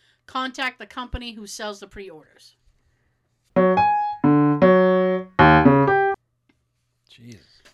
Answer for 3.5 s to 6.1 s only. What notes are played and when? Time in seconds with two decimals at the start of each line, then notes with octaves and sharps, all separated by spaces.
3.56 F#3
3.77 G#5
4.24 D3
4.62 F#3
5.39 D#2
5.65 C#3
5.87 G4